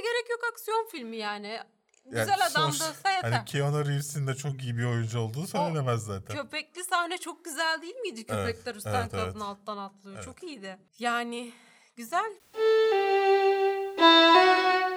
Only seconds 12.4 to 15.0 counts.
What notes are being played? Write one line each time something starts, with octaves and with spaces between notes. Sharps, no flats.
A4
G4
E4
F#4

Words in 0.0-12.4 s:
gerek yok aksiyon filmi yani. Güzel Yani adam sonuç- dövse yeter. Hani Keanu Reeves'in de çok iyi bir oyuncu olduğu söylenemez zaten. Köpekli sahne çok güzel değil miydi? Köpekler üstten evet, kadın evet. alttan atlıyor. Çok iyiydi. Yani güzel.